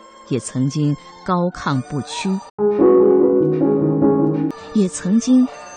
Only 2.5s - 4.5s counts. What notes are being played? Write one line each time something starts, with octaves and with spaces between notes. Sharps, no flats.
G#3
C#4 F#4 B4
G#3
C#4 F#4 B4
D#3
G#3 C#4
D#3
G#3 C#4
D#3